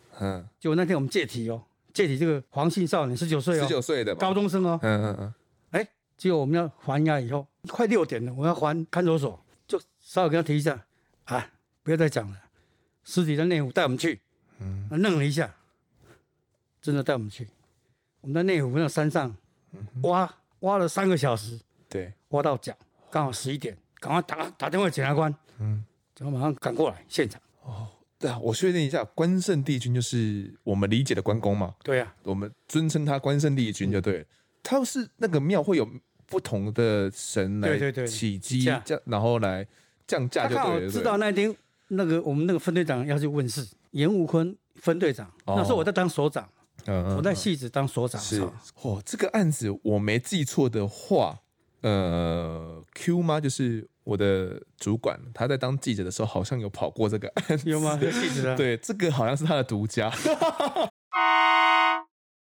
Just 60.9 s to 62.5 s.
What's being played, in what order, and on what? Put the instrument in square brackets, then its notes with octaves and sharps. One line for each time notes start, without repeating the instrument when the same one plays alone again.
[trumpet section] E4 F#5 A#5 C6 C#6 D#6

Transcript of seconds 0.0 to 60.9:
嗯，就那天我们借题哦，借题这个黄姓少年，十九岁哦，十九岁的高中生哦。嗯嗯嗯。哎，结果我们要还押以后，快六点了，我要还看守所，就稍微跟他提一下，啊，不要再讲了，尸体在内湖带我们去。嗯。愣了一下，真的带我们去。我们在内湖那山上挖挖了三个小时，对，挖到脚，刚好十一点，赶快打打电话给检察官，嗯，然后马上赶过来现场。哦，对啊，我确认一下，关圣帝君就是我们理解的关公嘛？对啊，我们尊称他关圣帝君就对了。他是那个庙会有不同的神来起乩降，然后来降价就对了。知道那天那个我们那个分队长要去问事，严吴坤分队长，那时候我在当所长。我在戏子当所长是哦，这个案子我没记错的话，呃，Q 吗？就是我的主管，他在当记者的时候好像有跑过这个案子，有吗？记者对，这个好像是他的独家。